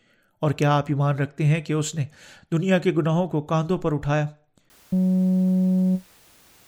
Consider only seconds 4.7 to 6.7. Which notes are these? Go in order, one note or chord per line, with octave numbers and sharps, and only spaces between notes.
F#3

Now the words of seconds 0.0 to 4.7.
اور کیا آپ ایمان رکھتے ہیں کہ اس نے دنیا کے گناہوں کو کاندھوں پر اٹھایا